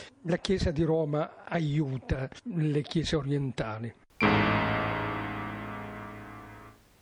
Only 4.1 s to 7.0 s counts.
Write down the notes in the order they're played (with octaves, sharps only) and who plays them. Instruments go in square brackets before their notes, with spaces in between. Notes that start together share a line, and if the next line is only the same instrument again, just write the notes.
[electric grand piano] A1 E2 G#2 A3 D7